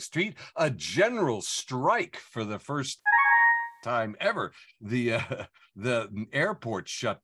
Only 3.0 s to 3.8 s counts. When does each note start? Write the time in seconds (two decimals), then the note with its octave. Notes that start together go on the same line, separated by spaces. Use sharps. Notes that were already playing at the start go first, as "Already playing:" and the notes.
3.06 G#5
3.12 A#5
3.18 C#6
3.24 G#5
3.30 A#5